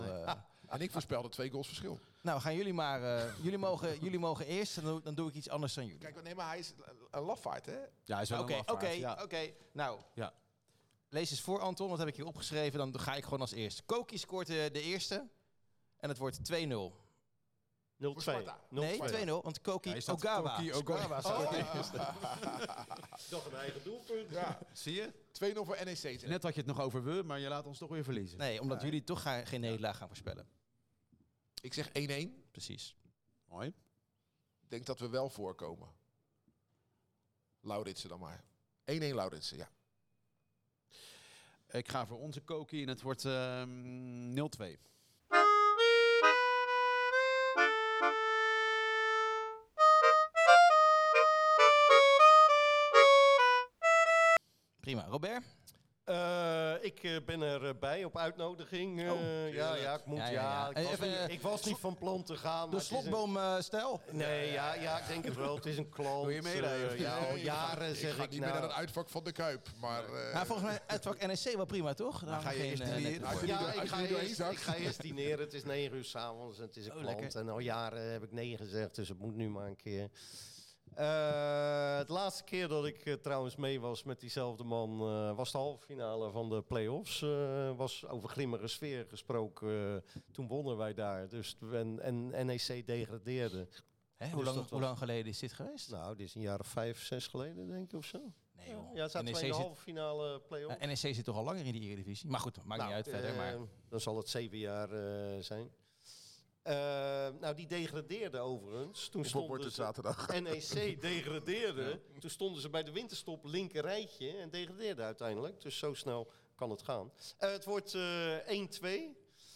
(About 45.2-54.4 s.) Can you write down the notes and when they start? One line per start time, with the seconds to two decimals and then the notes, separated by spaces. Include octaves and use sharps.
45.33 D#4 F4 G#4
45.77 A#4
46.23 D#4 G#4 B4
46.66 B4
47.12 C5
47.57 D4 F4 A4
48.01 D4 F4 A4
49.79 D#5
50.02 A#4 C5 D#5
50.37 E5
50.47 C5 D5 F5
50.70 D#5
51.14 A#4 C5 D#5
51.58 A4 B4 D5
51.89 G#4 A#4 C#5
52.19 D#5
52.49 D5
52.94 G#4 A#4 C#5
53.38 B4
53.83 E5
54.06 E5